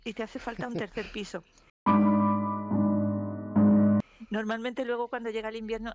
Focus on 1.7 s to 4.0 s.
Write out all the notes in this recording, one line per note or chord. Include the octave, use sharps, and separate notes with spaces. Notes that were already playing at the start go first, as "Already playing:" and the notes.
G#2 G#3 D4 B5 D6
G#2 G#3 D4
G#2 G#3 D4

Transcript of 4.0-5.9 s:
Normalmente luego cuando llega el invierno